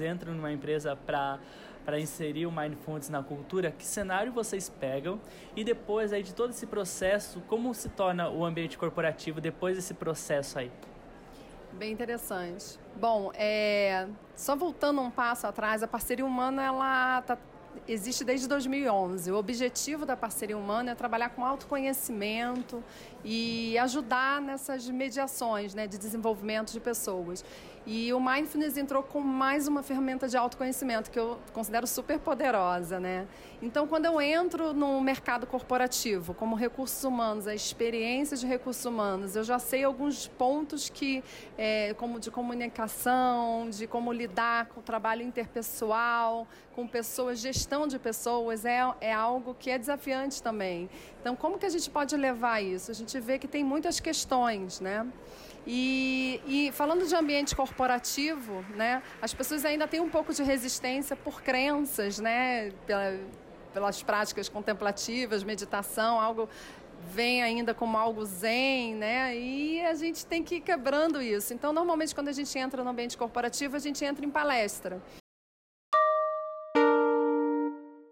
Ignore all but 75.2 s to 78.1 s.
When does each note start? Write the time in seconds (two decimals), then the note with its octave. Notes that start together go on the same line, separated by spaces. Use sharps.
75.93 D#5 D6
76.75 D4 A#4